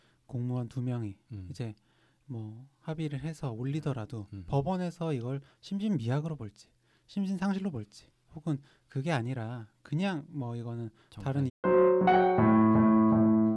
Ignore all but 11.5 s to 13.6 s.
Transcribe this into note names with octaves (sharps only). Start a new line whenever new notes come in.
F#3 C5
F#3
F#5
G5
A2
A2
A2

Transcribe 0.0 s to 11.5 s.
공무원 두 명이 음. 이제 뭐 합의를 해서 올리더라도 음. 법원에서 이걸 심신미약으로 볼지 심신상실로 볼지 혹은 그게 아니라 그냥 뭐 이거는 다른 정상이다.